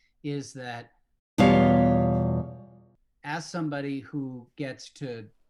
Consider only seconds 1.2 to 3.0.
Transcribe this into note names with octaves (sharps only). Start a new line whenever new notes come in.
E2 B2 G3 F4 C#5 F5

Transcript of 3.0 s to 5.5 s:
as somebody who gets to